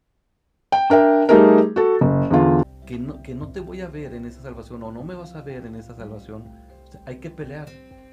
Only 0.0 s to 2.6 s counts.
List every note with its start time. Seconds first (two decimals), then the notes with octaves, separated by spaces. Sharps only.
0.72 G5
0.90 D4 A#4 E5 G5
1.29 G3 A3 D#4 G#4 A#4
1.76 F#4 A4
2.01 F#1
2.30 E2 D3 F4